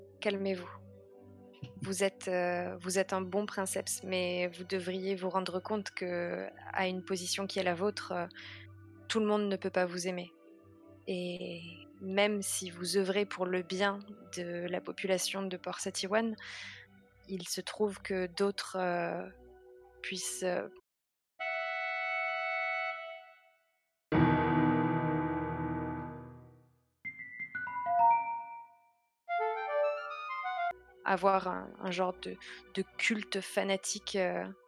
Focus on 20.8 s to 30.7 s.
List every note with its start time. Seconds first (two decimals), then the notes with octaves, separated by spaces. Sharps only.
21.40 E5 F#5
24.12 E2 B2 D#3
27.05 C7
27.19 B6
27.40 C7
27.55 F#6
27.67 B5
27.86 F5
27.99 A#5
28.11 D7
29.29 F5
29.40 A4
29.56 G5
29.68 D5
29.83 E6
29.97 F6
30.10 D#6
30.29 C6
30.44 F#5
30.57 F5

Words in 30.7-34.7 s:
avoir un, genre de, culte fanatique euh,